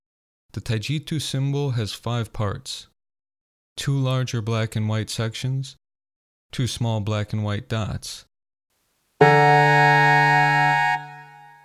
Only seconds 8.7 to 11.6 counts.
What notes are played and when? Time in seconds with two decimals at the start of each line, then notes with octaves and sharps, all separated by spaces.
9.21 D3 F#5 G#5 A#5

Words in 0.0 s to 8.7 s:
The Taijitu symbol has five parts two larger black and white sections, two small black and white dots.